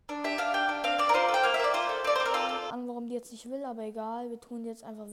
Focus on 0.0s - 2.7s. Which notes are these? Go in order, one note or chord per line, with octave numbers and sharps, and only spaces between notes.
D4
G4 E5
D4 F5
G4 G5
D4
C4 F5
C4 D5
A#4
F4 C5
A4
G5
A#3 F5
E5
A#3 D5
F4 C5
A4
C4 D5
C5
C4
A#4
F4 A4
A4